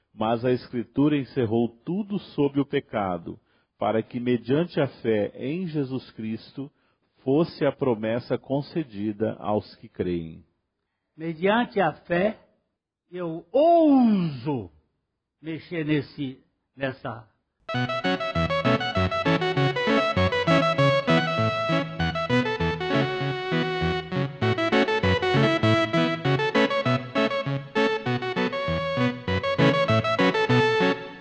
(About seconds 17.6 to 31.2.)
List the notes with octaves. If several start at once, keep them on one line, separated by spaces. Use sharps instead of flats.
E5
B2 F#5
E5
F#3 C#4 F#5
E5
E2 E5
C#5
B2 A3 C#4 E5
F#5
F#2 E5
E5
E3 C#4 A4
F#4
C#3 F#4
B4
A3 C#4
E5
F#2 C#5
B4
E3 C#4 E5
E5
C#3 C#5
E3 B3 E5
F#5
E5
A2
E3 C#4
E2 F#5
E5
B2 B3 B4
A4
E2 A4
F#4
C#3 A3 C#4 E4
F#4
C#3
E3 B3
E2
C#3 F#3
A2 F#4
E4
A3 C#4 F#4
A4
F#2 B4
F#4
C#3 A3
E4
A2 E4
E3 B3 E4
C#3 F#4
A4
A3 C#4 B4
C#5
B2 E5
A3 C#4 E5
C#5
C#3
A3 C#4 A4
B2 F#4
F#4
F#3 B3 A4
C#5
E2
B2 B3
F#2 B4
C#5
C#3 E3 A3 C#4 B4
C#5
A2 E5
E5
F#3 C#4 B4
A4
B2 A4
F#3 C#4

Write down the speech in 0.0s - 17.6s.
Mas a Escritura encerrou tudo sob o pecado, para que, mediante a fé em Jesus Cristo, fosse a promessa concedida aos que creem. Mediante a fé, eu ouso mexer nesse, nessa